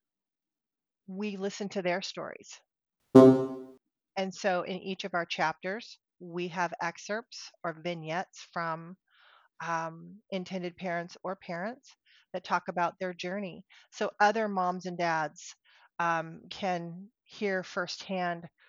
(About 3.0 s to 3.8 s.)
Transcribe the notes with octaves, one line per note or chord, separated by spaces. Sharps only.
C3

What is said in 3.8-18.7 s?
And so in each of our chapters, we have excerpts or vignettes from um, intended parents or parents that talk about their journey. So other moms and dads um, can hear firsthand